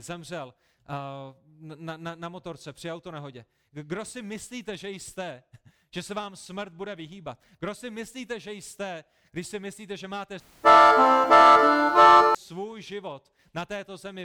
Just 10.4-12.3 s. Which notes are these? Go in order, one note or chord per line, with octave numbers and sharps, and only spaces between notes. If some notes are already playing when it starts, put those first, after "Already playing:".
E4 A4 D5 F5
C4
E4 A4 D5 F5
D4
F4 A4 D5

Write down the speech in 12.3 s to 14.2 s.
svůj život na této zemi